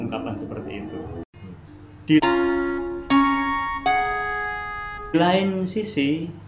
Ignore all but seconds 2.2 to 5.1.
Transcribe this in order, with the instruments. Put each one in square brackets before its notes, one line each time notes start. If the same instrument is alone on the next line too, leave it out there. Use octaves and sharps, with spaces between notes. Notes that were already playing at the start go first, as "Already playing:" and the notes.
[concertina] C#4 [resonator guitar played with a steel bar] F4 A#5
[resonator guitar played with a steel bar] C#4 [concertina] A#5 C#6
[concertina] G#4 [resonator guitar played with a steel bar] F#5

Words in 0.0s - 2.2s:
ungkapan seperti itu. Di